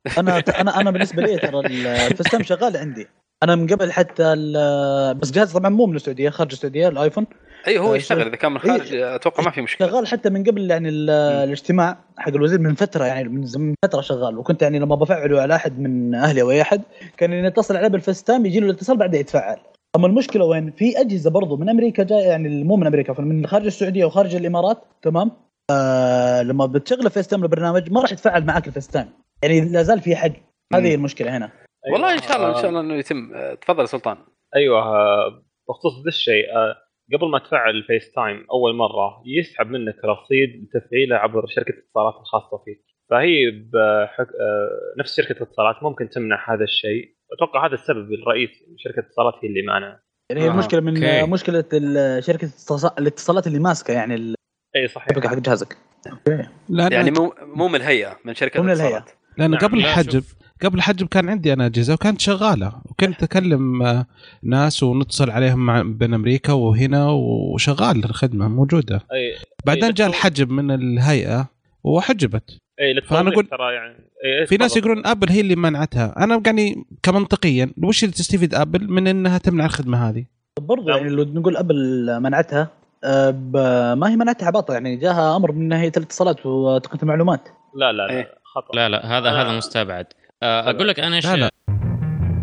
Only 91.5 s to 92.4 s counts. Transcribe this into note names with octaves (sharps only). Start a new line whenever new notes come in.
G2
D#1 A#2 F3
D#3
F2 A#2 E3 A#3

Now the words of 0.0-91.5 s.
أنا أنا أنا بالنسبة لي ترى الفستان شغال عندي. أنا من قبل حتى ال- بس جهاز طبعا مو من السعودية خارج السعودية الآيفون. اي هو آه، يشتغل إذا كان من الخارج إيه. أتوقع ما في مشكلة. شغال حتى من قبل يعني ال- الاجتماع حق الوزير من فترة يعني من فترة شغال. وكنت يعني لما بفعله على أحد من أهلي أو أي أحد كان يعني يتصل عليه بال FaceTime يجي له الاتصال بعدها يتفعل. أما المشكلة وين؟ في أجهزة برضو من أمريكا جاية يعني مو من أمريكا من خارج السعودية وخارج الإمارات تمام؟ آه لما بتشغل FaceTime البرنامج ما راح يتفعل معك ال FaceTime. يعني لا زال في حق هذه هي المشكلة هنا. والله إن شاء الله إن شاء آه، الله إنه يتم. آه، تفضل يا سلطان. أيوه آه، بخصوص ذا الشيء قبل ما تفعل ال FaceTime أول مرة يسحب منك رصيد لتفعيله عبر شركة الاتصالات الخاصة فيك. فهي بحك... آه، نفس شركة الاتصالات ممكن تمنع هذا الشيء. أتوقع هذا السبب الرئيسي شركة الاتصالات هي اللي مانعه. يعني هي آه، المشكلة من okay. مشكلة ال- شركة الاتصال- الاتصالات اللي ماسكة يعني إي صحيح. حق جهازك. لأن يعني مو مو من الهيئة من شركة مو من الهيئة. الاتصالات. لأن نعم، قبل الحجب. قبل الحجب كان عندي أنا أجهزة وكانت شغالة. وكنت أكلم آه، ناس ونتصل عليهم مع بين أمريكا وهنا وشغال الخدمة موجودة. اي بعدين إيه، جاء بس هو- الحجب من الهيئة وحجبت. اي فأنا أقول- ترى يعني. إيه، في ناس. يقولون أبل هي اللي منعتها. أنا يعني كمنطقيا وش اللي تستفيد أبل من إنها تمنع الخدمة هذه؟ برضو نعم. يعني لو نقول أبل منعتها آه، ب- ما هي منعتها عباطه يعني جاها أمر من هيئه الاتصالات وتقنية المعلومات. لا لا إيه. لا خطأ. لا لا هذا آه. هذا مستبعد. أقول لك أنا إيش لا، لا.